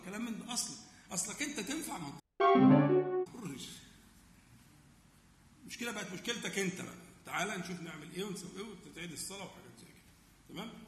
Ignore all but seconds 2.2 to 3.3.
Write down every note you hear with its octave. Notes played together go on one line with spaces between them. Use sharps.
G4 F5 G5 C#6
C#3 G#3 C4
D3 C#4 D4 C#5 D5
F#4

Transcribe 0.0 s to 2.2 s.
كلام من ده. أصلا أصلك أنت تنفع ما